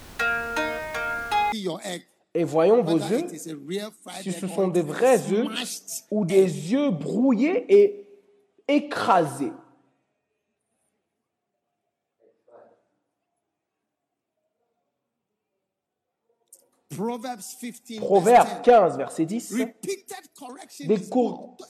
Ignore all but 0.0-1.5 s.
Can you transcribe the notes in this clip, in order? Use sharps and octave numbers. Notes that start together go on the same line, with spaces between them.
A#3
D#4
A#3
G#4